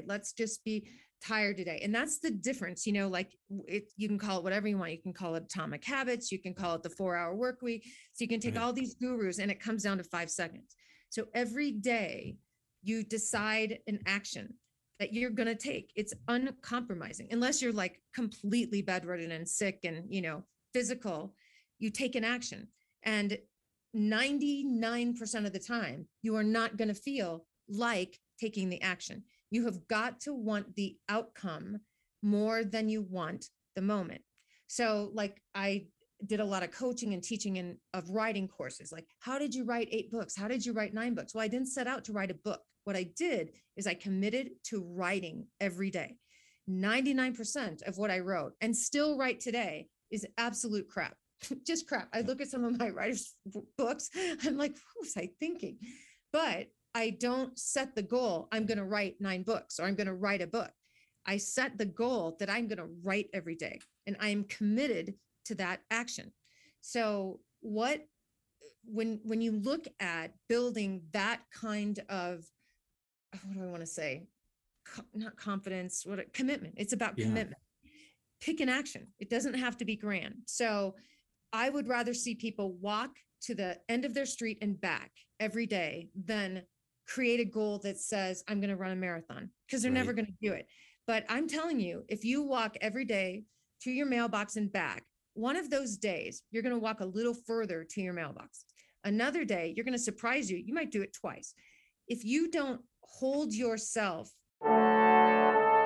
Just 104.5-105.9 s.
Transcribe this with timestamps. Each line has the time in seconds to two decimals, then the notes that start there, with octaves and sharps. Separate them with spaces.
104.63 D2 D3 F#3 A3 A4
105.52 C#3 G#3 A4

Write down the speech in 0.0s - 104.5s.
Let's just be tired today. And that's the difference you know like it you can call it whatever you want. You can call it atomic habits. You can call it the 4 hour work week. So you can take right. all these gurus and it comes down to 5 seconds. So every day you decide an action that you're going to take. It's uncompromising, unless you're like completely bedridden and sick and, you know, physical, you take an action. And 99% of the time, you are not going to feel like taking the action. You have got to want the outcome more than you want the moment. So, like, I did a lot of coaching and teaching and of writing courses like how did you write eight books how did you write nine books well i didn't set out to write a book what i did is i committed to writing every day. 99% of what i wrote and still write today is absolute crap. Just crap. I look at some of my writers books i'm like what was i thinking. But i don't set the goal i'm going to write nine books or i'm going to write a book. I set the goal that i'm going to write every day and i am committed to that action. So what when when you look at building that kind of what do I want to say? Co- not confidence, what a, commitment. It's about yeah. commitment. Pick an action. It doesn't have to be grand. So I would rather see people walk to the end of their street and back every day than create a goal that says I'm going to run a marathon because they're right. never going to do it. But I'm telling you, if you walk every day to your mailbox and back, one of those days, you're going to walk a little further to your mailbox. Another day, you're going to surprise you. You might do it twice. If you don't hold yourself